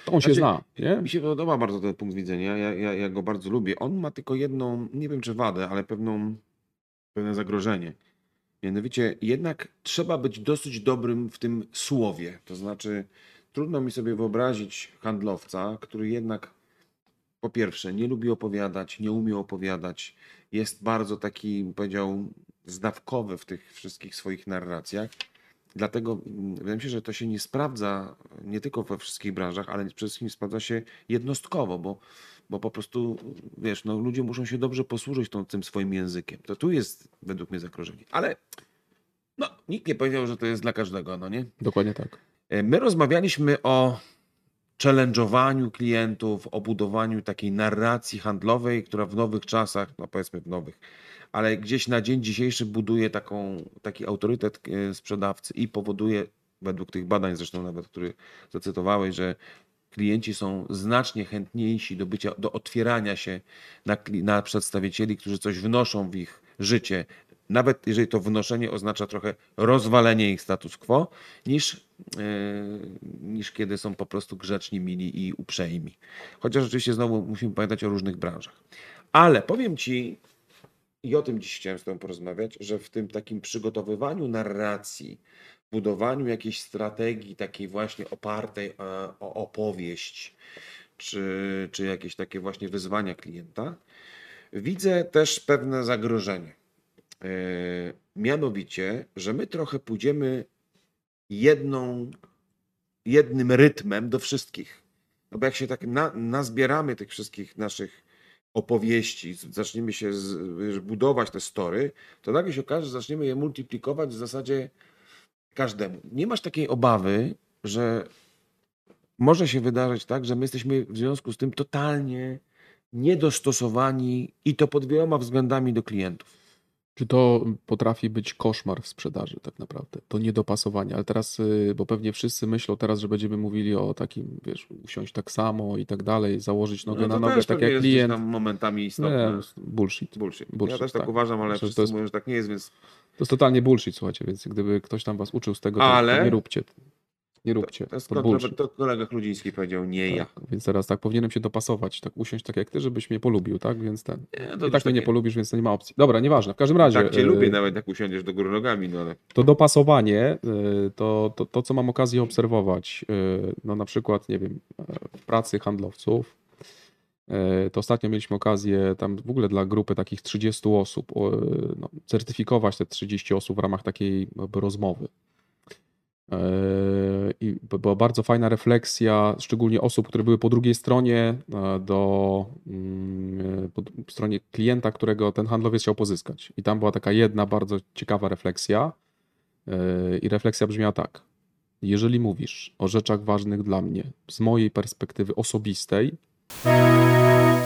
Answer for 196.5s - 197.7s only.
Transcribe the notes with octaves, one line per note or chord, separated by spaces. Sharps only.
B2 E4 D#5 A#5 G#6 C#7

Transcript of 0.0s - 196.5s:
to on się Znaczy, zna, nie? Mi się podoba bardzo ten punkt widzenia. Ja, ja, ja go bardzo lubię. On ma tylko jedną, nie wiem czy wadę, ale pewną, pewne zagrożenie. Mianowicie, jednak trzeba być dosyć dobrym w tym słowie. To znaczy, trudno mi sobie wyobrazić handlowca, który jednak po pierwsze nie lubi opowiadać, nie umie opowiadać, jest bardzo taki, powiedział, zdawkowy w tych wszystkich swoich narracjach. Dlatego mm, wydaje mi się, że to się nie sprawdza nie tylko we wszystkich branżach, ale przede wszystkim sprawdza się jednostkowo, bo, bo po prostu, wiesz, no, ludzie muszą się dobrze posłużyć tą, tym swoim językiem. To tu jest według mnie zagrożenie. Ale no, nikt nie powiedział, że to jest dla każdego, no nie? Dokładnie tak. E, My rozmawialiśmy o challenge'owaniu klientów, o budowaniu takiej narracji handlowej, która w nowych czasach, no powiedzmy w nowych, ale gdzieś na dzień dzisiejszy buduje taką, taki autorytet e, sprzedawcy i powoduje, według tych badań zresztą nawet, które zacytowałeś, że klienci są znacznie chętniejsi do bycia, do otwierania się na, na przedstawicieli, którzy coś wnoszą w ich życie, nawet jeżeli to wnoszenie oznacza trochę rozwalenie ich status quo, niż, yy, niż kiedy są po prostu grzeczni, mili i uprzejmi. Chociaż oczywiście znowu musimy pamiętać o różnych branżach. Ale powiem Ci, i o tym dziś chciałem z Tobą porozmawiać, że w tym takim przygotowywaniu narracji, budowaniu jakiejś strategii takiej właśnie opartej e, o opowieść, czy, czy jakieś takie właśnie wyzwania klienta, widzę też pewne zagrożenie. E, Mianowicie, że my trochę pójdziemy jedną, jednym rytmem do wszystkich. No bo jak się tak na, nazbieramy tych wszystkich naszych opowieści, zaczniemy się z, budować te story, to nagle się okaże, że zaczniemy je multiplikować w zasadzie każdemu. Nie masz takiej obawy, że może się wydarzyć tak, że my jesteśmy w związku z tym totalnie niedostosowani i to pod wieloma względami do klientów. Czy to potrafi być koszmar w sprzedaży tak naprawdę? To niedopasowanie, ale teraz, y, bo pewnie wszyscy myślą teraz, że będziemy mówili o takim, wiesz, usiąść tak samo i tak dalej, założyć nogę No na nogę, tak jak klient. tam momentami istotne. Nie, bullshit. Bullshit. Ja Bullshit, też tak, tak. uważam, ale że wszyscy to jest- mówią, że tak nie jest, więc To jest totalnie bullshit, słuchajcie, więc gdyby ktoś tam was uczył z tego, Ale- to nie róbcie. Nie róbcie. to, jest To to kolega Chludziński powiedział, nie ja. Tak, więc teraz tak, powinienem się dopasować, tak usiąść tak jak ty, żebyś mnie polubił, tak? Więc ten. Nie, I to tak też mnie nie polubisz, więc to nie ma opcji. Dobra, nieważne. W każdym razie. Tak cię y, lubię nawet jak usiądziesz do góry nogami, no ale To dopasowanie, y, to, to, to co mam okazję obserwować, y, no na przykład, nie wiem, e, w pracy handlowców, to ostatnio mieliśmy okazję tam w ogóle dla grupy takich 30 osób no, certyfikować te 30 osób w ramach takiej jakby rozmowy. Y, I była bardzo fajna refleksja, szczególnie osób, które były po drugiej stronie, e, do mm, po d- stronie klienta, którego ten handlowiec chciał pozyskać. I tam była taka jedna bardzo ciekawa refleksja. Yy, I refleksja brzmiała tak. Jeżeli mówisz o rzeczach ważnych dla mnie, z mojej perspektywy osobistej,